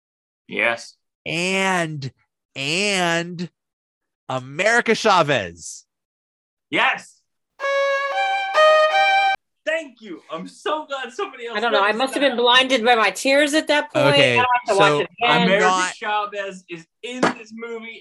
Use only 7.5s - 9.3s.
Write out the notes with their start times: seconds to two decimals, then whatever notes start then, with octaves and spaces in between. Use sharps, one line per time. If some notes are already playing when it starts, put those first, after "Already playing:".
7.61 C#5
8.14 G5
8.54 D#5
8.92 G5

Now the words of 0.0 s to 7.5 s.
Yes. And and America Chavez. Yes.